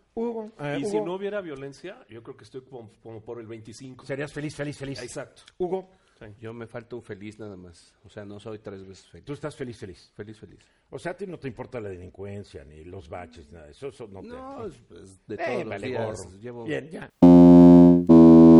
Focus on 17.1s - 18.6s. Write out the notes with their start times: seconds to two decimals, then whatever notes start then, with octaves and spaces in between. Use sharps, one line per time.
17.23 F2
18.09 E2